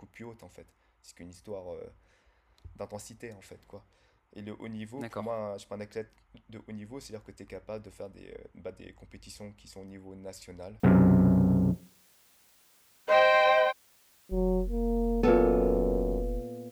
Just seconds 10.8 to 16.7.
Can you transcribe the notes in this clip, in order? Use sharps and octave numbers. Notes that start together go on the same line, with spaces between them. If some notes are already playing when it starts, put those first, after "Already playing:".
B1 F#2 C3
C5 D#5 G5
F1 F#3
A#3
F#2 A#2 B3 A4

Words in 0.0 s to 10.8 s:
plus haute en fait c'est qu'une histoire euh, d'intensité en fait quoi Et le haut niveau, pour moi, je suis pas un athlète de haut niveau, c'est-à-dire que tu es capable de faire des, euh, bah, des compétitions qui sont au niveau national.